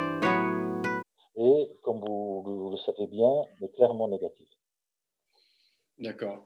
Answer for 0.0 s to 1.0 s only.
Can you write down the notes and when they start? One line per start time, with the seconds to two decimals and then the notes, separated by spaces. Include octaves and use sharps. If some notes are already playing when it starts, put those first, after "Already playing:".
Already playing: G2 E3 C5 D5
0.22 A2 F#3 B3 B4 C#5
0.84 B4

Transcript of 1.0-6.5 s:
est, comme vous, le savez bien, clairement négative. D'accord.